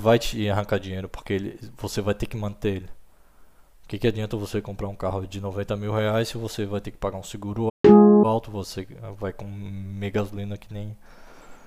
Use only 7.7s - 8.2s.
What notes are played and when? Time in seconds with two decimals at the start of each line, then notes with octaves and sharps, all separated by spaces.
7.84 G#3 F4 G#4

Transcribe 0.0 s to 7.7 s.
vai te arrancar dinheiro porque ele, você vai ter que manter ele. O que, que adianta você comprar um carro de 90 mil reais se você vai ter que pagar um seguro